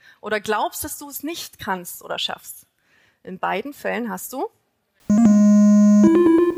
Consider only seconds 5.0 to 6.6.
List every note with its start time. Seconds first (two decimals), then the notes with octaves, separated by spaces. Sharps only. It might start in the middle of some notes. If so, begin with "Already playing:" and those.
5.10 G#3
5.18 A#3
5.25 G#3
6.04 E4
6.15 F4
6.26 E4
6.38 F4